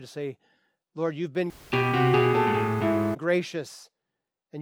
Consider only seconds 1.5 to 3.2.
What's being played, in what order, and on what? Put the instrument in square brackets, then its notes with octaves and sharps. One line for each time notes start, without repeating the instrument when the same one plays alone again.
[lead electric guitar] B2 [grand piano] G4
[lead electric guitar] C3 [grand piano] F#4
[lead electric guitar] B2 [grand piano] G#4
[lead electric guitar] A#2 [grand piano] A4
[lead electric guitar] G#2
[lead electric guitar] A2 [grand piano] G#4
[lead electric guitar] G#2 [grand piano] E4